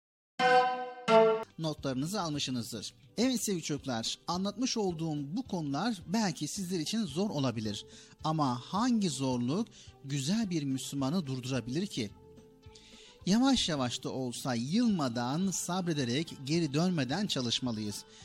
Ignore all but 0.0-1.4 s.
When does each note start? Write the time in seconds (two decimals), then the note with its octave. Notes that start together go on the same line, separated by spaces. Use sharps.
0.39 B3
1.08 A3